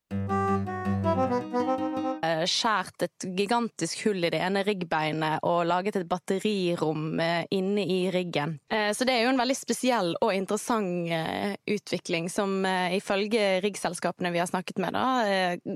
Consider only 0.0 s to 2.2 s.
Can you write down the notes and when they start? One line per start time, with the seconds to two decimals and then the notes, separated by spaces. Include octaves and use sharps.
0.11 G2
0.29 G2 G4
0.48 G2
0.66 G2 F#4
0.85 G2
1.04 F#3 E4
1.16 C4
1.23 B2
1.29 B3
1.41 D#4
1.53 B3
1.60 D#4
1.66 C4
1.78 C4 D#4
1.90 C4
1.97 D#4
2.03 C4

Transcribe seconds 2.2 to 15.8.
skjært et gigantisk hull i det ene riggbeinet og laget et batterirom eh, inne i riggen. Eh, så det er jo en veldig spesiell og interessant utvikling, som ifølge riggselskapene vi har snakket med, da,